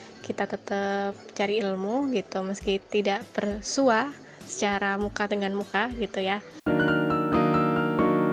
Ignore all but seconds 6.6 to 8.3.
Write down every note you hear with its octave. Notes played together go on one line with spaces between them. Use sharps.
D#3 F#3 A#3 D4 F6
F#6
F6
E6
D#3 F#3 A#3 D4 D#6
E6
F6
D#3 F#3 A#3 D4 C#6